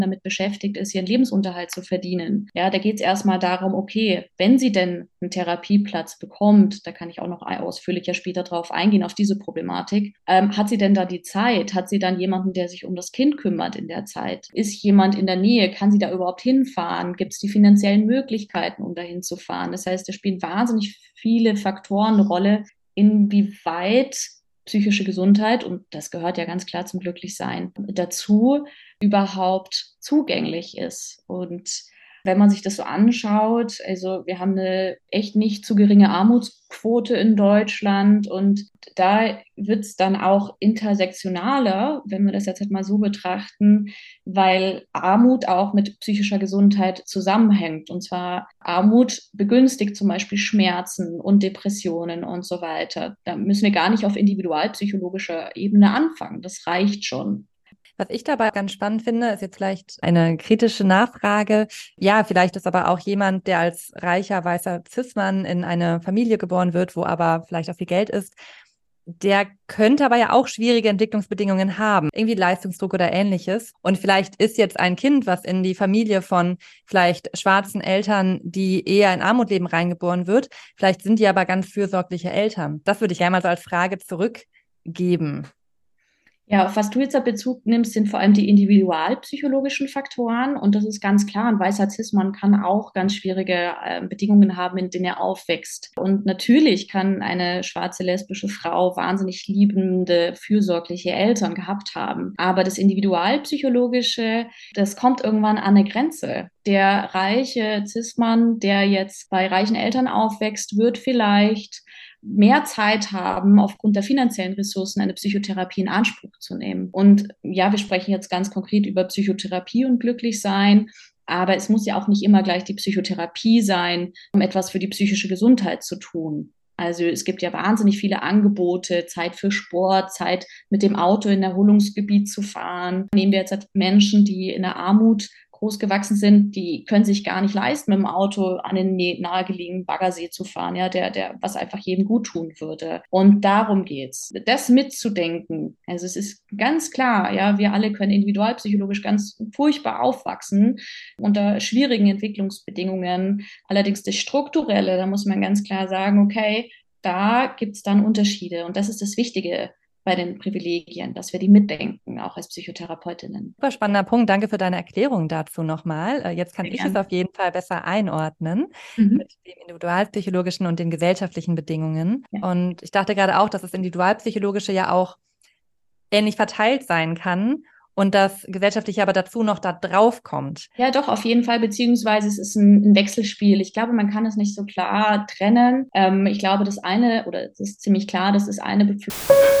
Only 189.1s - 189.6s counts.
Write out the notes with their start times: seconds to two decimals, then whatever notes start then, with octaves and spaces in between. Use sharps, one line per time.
189.30 C#5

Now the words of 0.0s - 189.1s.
damit beschäftigt ist, ihren Lebensunterhalt zu verdienen. Ja, da geht es erstmal darum, okay, wenn sie denn einen Therapieplatz bekommt, da kann ich auch noch ausführlicher später drauf eingehen, auf diese Problematik, ähm, hat sie denn da die Zeit? Hat sie dann jemanden, der sich um das Kind kümmert in der Zeit? Ist jemand in der Nähe? Kann sie da überhaupt hinfahren? Gibt es die finanziellen Möglichkeiten, um dahin zu fahren? Das heißt, da spielen wahnsinnig viele Faktoren eine Rolle, inwieweit psychische Gesundheit, und das gehört ja ganz klar zum Glücklichsein dazu, überhaupt zugänglich ist. Und wenn man sich das so anschaut, also wir haben eine echt nicht zu geringe Armutsquote in Deutschland und da wird es dann auch intersektionaler, wenn wir das jetzt halt mal so betrachten, weil Armut auch mit psychischer Gesundheit zusammenhängt. Und zwar Armut begünstigt zum Beispiel Schmerzen und Depressionen und so weiter. Da müssen wir gar nicht auf individualpsychologischer Ebene anfangen. Das reicht schon. Was ich dabei ganz spannend finde, ist jetzt vielleicht eine kritische Nachfrage. Ja, vielleicht ist aber auch jemand, der als reicher weißer Cis-Mann in eine Familie geboren wird, wo aber vielleicht auch viel Geld ist, der könnte aber ja auch schwierige Entwicklungsbedingungen haben, irgendwie Leistungsdruck oder ähnliches. Und vielleicht ist jetzt ein Kind, was in die Familie von vielleicht schwarzen Eltern, die eher in Armut leben, reingeboren wird. Vielleicht sind die aber ganz fürsorgliche Eltern. Das würde ich einmal so als Frage zurückgeben. Ja, auf was du jetzt Bezug nimmst, sind vor allem die individualpsychologischen Faktoren. Und das ist ganz klar. Ein weißer Cis-Mann kann auch ganz schwierige äh, Bedingungen haben, in denen er aufwächst. Und natürlich kann eine schwarze lesbische Frau wahnsinnig liebende, fürsorgliche Eltern gehabt haben. Aber das individualpsychologische, das kommt irgendwann an eine Grenze. Der reiche Cis-Mann, der jetzt bei reichen Eltern aufwächst, wird vielleicht mehr Zeit haben, aufgrund der finanziellen Ressourcen eine Psychotherapie in Anspruch zu nehmen. Und ja, wir sprechen jetzt ganz konkret über Psychotherapie und glücklich sein. Aber es muss ja auch nicht immer gleich die Psychotherapie sein, um etwas für die psychische Gesundheit zu tun. Also es gibt ja wahnsinnig viele Angebote, Zeit für Sport, Zeit mit dem Auto in Erholungsgebiet zu fahren. Nehmen wir jetzt Menschen, die in der Armut groß gewachsen sind, die können sich gar nicht leisten, mit dem Auto an den nahegelegenen Baggersee zu fahren, ja, der, der, was einfach jedem gut tun würde. Und darum geht's. Das mitzudenken. Also es ist ganz klar, ja, wir alle können individualpsychologisch ganz furchtbar aufwachsen unter schwierigen Entwicklungsbedingungen. Allerdings das Strukturelle, da muss man ganz klar sagen, okay, da gibt es dann Unterschiede. Und das ist das Wichtige bei den Privilegien, dass wir die mitdenken, auch als Psychotherapeutinnen. Super spannender Punkt. Danke für deine Erklärung dazu nochmal. Äh, jetzt kann Sehr ich gerne. es auf jeden Fall besser einordnen mhm. mit dem individualpsychologischen und den gesellschaftlichen Bedingungen. Ja. Und ich dachte gerade auch, dass das individualpsychologische ja auch ähnlich verteilt sein kann und das Gesellschaftliche aber dazu noch da drauf kommt. Ja, doch, auf jeden Fall, beziehungsweise es ist ein, ein Wechselspiel. Ich glaube, man kann es nicht so klar trennen. Ähm, ich glaube, das eine, oder es ist ziemlich klar, dass das eine